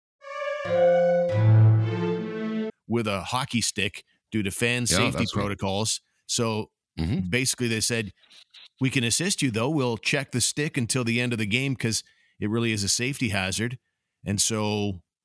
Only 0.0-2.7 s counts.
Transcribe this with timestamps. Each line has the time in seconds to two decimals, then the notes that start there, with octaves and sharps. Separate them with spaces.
0.19 C#5 D5
0.65 F3 F#5
1.29 A2 E3 F#3
1.76 F3 A4
2.17 A3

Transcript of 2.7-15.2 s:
with a hockey stick due to fan Yeah, safety protocols. So Mhm. basically, they said, We can assist you, though. We'll check the stick until the end of the game because it really is a safety hazard. And so